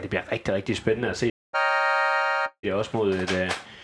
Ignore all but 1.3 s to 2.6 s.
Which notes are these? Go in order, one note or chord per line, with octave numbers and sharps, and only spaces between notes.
C#5 D#5 G5 A#5 F6